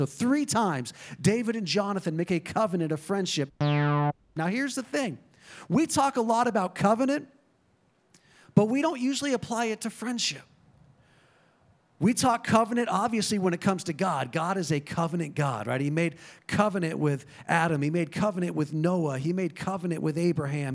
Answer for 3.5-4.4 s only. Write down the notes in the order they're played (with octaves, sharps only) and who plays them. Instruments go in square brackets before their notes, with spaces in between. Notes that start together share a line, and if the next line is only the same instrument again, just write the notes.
[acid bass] D3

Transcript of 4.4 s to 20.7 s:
Now, here's the thing we talk a lot about covenant, but we don't usually apply it to friendship. We talk covenant, obviously, when it comes to God. God is a covenant God, right? He made covenant with Adam. He made covenant with Noah. He made covenant with Abraham.